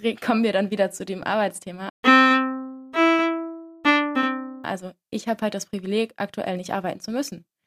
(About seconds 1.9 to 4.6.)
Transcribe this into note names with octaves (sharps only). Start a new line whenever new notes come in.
C4
E4
D4
C4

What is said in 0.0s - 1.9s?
kommen wir dann wieder zu dem Arbeitsthema.